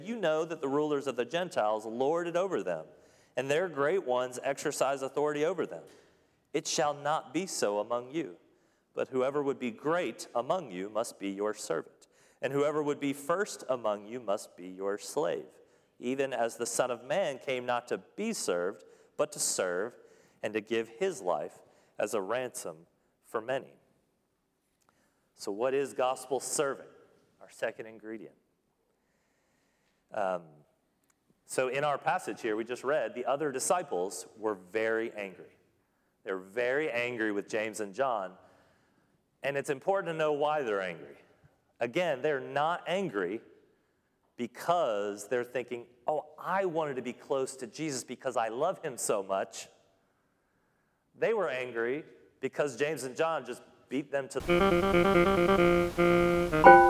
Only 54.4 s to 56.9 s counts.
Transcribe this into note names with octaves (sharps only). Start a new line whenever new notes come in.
F3
G3
F3
G3
F3
G3
F3
G3
F3
G3
F3
F3
D#3
F3 F4 C5 G5 B5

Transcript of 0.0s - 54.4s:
You know that the rulers of the Gentiles lord it over them, and their great ones exercise authority over them. It shall not be so among you, but whoever would be great among you must be your servant and whoever would be first among you must be your slave, even as the Son of Man came not to be served, but to serve and to give his life as a ransom for many. So, what is gospel serving? Our second ingredient. Um, so, in our passage here, we just read, the other disciples were very angry. They're very angry with James and John. And it's important to know why they're angry. Again, they're not angry because they're thinking, oh, I wanted to be close to Jesus because I love him so much. They were angry because James and John just beat them to